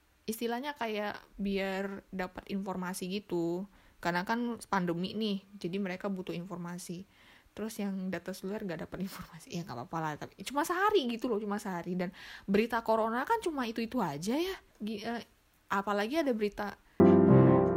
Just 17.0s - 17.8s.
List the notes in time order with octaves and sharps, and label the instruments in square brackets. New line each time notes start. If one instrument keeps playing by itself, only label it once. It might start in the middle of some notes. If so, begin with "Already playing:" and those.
Already playing: [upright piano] G2 F3 C4 E4 G4
[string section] C2 C3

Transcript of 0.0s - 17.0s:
istilahnya kayak biar dapat informasi gitu. Karena kan pandemi nih jadi mereka butuh informasi. Terus yang data seluler gak dapat informasi. Ya nggak apa-apa lah tapi cuma sehari gitu loh cuma sehari. Dan berita corona kan cuma itu itu aja ya. Uh, apalagi ada berita